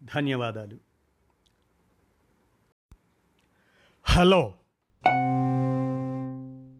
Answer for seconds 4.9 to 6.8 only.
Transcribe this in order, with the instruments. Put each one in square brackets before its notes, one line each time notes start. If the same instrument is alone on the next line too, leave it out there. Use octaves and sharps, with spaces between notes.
[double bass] C3 C4 [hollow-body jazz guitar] F#5